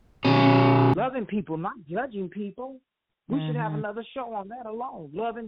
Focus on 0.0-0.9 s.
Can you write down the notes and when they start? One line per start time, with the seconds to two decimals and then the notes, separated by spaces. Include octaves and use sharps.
0.25 B2 C#4